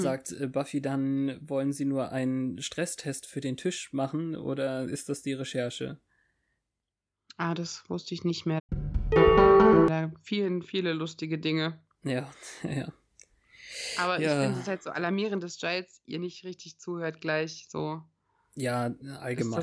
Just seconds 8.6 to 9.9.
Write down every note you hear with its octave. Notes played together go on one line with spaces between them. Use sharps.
D3
D3
A4
E3 G4
E3
G3
A3
E3